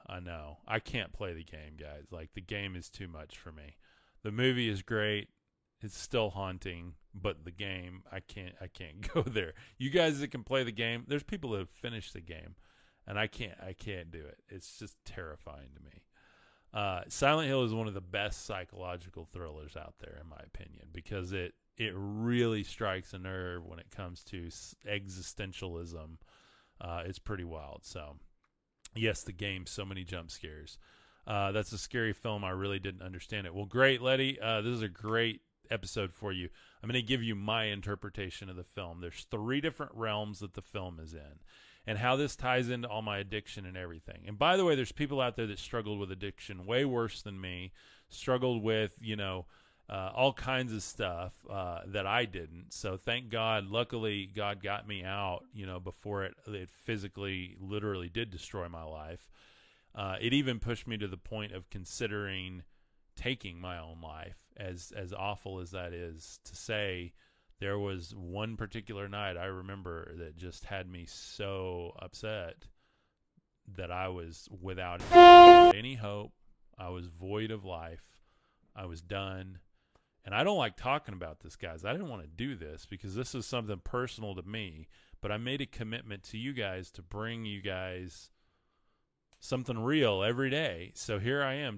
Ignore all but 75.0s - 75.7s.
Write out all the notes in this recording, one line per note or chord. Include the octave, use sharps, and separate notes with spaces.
F4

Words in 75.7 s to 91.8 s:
any hope. I was void of life. I was done and I don't like talking about this, guys. I didn't want to do this because this is something personal to me. But I made a commitment to you guys to bring you guys something real every day. So here I am